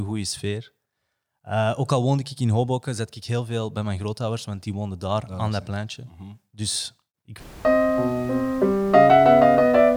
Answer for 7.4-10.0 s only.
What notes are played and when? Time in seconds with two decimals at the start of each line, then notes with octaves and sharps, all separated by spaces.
7.65 C4 D#5
7.97 B2
8.29 C4
8.62 G3
8.93 C#3 D#5 F5
9.10 E5 F#5
9.25 B3 E5 F#5
9.42 D#5 F5
9.57 B3 D#5
9.74 D5 E5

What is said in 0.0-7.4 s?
goede sfeer. Ook al woonde ik in Hoboken, zat ik heel veel bij mijn grootouders, want die woonden daar aan dat plantje. Mhm. Dus ik,